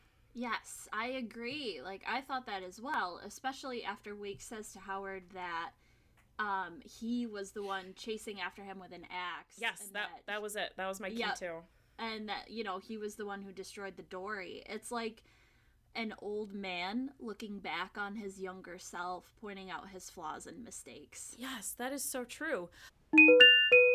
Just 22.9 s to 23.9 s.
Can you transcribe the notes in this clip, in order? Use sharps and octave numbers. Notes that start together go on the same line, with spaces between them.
D#4 D#7
B4
F#6 A6 F7
B4 D#7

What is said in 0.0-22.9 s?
Yes, I agree. Like I thought that as well, especially after Wake says to Howard that um he was the one chasing after him with an axe. Yes, and that that was it. That was my key Yep. too. and that you know he was the one who destroyed the dory. It's like an old man looking back on his younger self, pointing out his flaws and mistakes. Yes, that is so true.